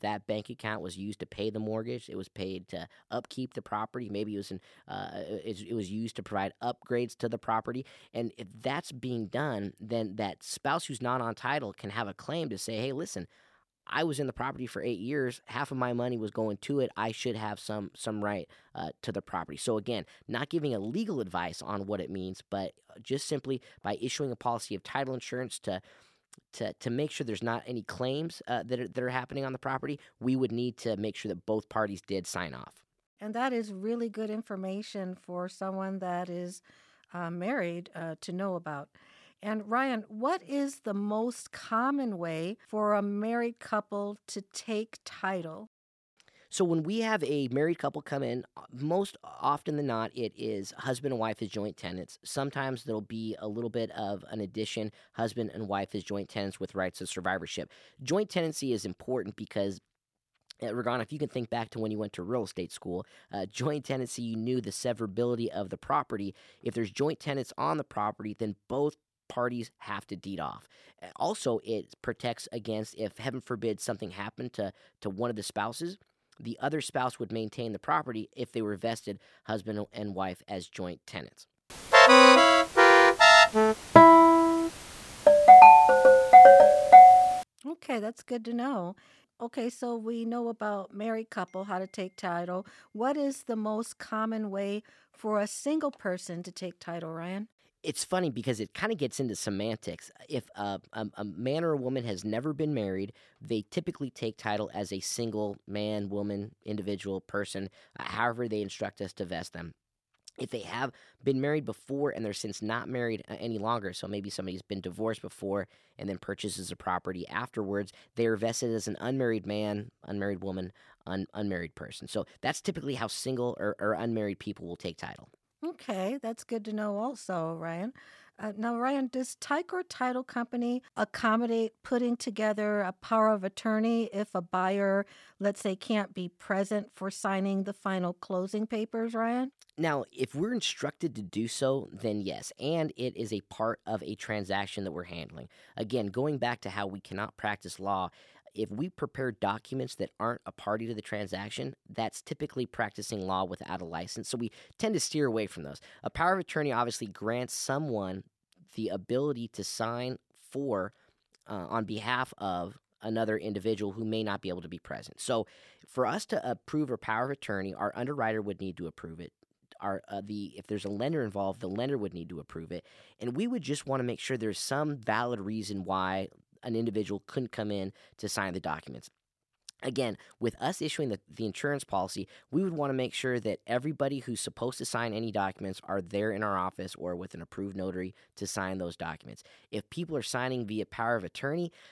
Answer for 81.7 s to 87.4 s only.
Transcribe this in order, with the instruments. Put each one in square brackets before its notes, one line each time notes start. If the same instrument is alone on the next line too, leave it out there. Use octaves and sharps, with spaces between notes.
[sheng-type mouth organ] A#4 C5 C#5 E5 F5 A5
C4 B4 C#5 B5 D#6
E4 C#5 F5 B5
F4 G4 A#4 B4
E5 F5 A5 A#5
A3
[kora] E4
[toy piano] D5
F#5
A5
C5
C5
F#5
C#5
D5
F#5